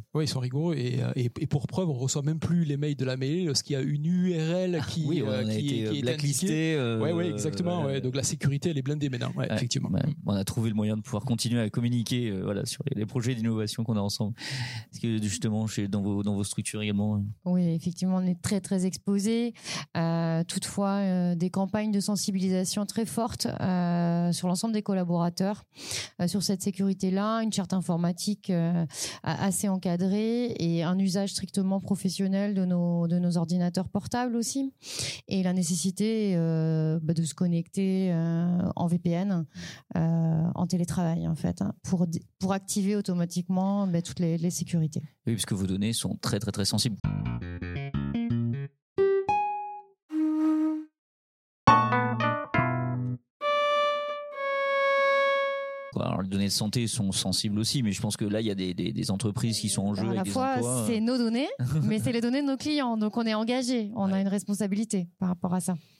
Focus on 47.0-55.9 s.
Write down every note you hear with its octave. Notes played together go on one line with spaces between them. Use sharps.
G1
A#1
F2
F2
C#3
C#2
A#3
A#2
C#3
G4
G#5
D#4
A#2 A3 D#5 F#5 A5 C#6
B3
D4 D5 D#5
G2 B2 E4 F4
D5
C#5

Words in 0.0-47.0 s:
Oui, ils sont rigoureux et, euh, et, et pour preuve, on reçoit même plus les mails de la mêlée lorsqu'il y a une URL qui, oui, on euh, a qui, est indiquée. blacklisté. euh, Ouais, ouais, exactement. euh, ouais. Donc la sécurité, elle est blindée maintenant. Ouais, Ouais, effectivement. ouais. on a trouvé le moyen de pouvoir continuer à communiquer euh, voilà sur les, les projets d'innovation qu'on a ensemble. Est-ce que justement chez dans vos dans vos structures également euh, Oui, effectivement, on est très très exposé. Euh, toutefois, euh, des campagnes de sensibilisation très fortes euh, sur l'ensemble des collaborateurs euh, sur cette sécurité-là, une charte informatique euh, assez encadrée et un usage strictement professionnel de nos de nos ordinateurs portables aussi, et la nécessité euh, bah, de se connecter euh, en VPN, euh, en télétravail en fait, hein, pour pour activer automatiquement bah, toutes les, sécurités. Oui, parce que vos données sont très très très sensibles.